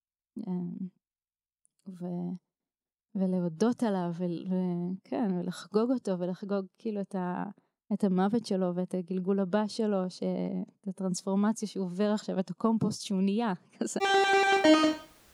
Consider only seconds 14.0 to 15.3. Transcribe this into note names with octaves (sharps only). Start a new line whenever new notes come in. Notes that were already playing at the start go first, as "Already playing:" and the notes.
Already playing: G4 G5
D#4 D#5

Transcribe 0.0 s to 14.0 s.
אמ, ו... ולהודות עליו, וכן, ולחגוג אותו, ולחגוג כאילו את, ה, את המוות שלו, ואת הגלגול הבא שלו, ש... את הטרנספורמציה שהוא עובר עכשיו, את הקומפוסט שהוא נהיה, כזה.